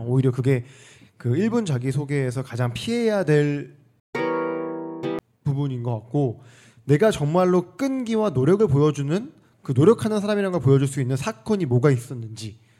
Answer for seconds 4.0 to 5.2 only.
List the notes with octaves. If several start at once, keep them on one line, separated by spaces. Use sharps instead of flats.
E3 G3 B3 A#4 C#5
E3 G3 B3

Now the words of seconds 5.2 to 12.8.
부분인 것 같고 내가 정말로 끈기와 노력을 보여주는 그 노력하는 사람이라는 걸 보여줄 수 있는 사건이 뭐가 있었는지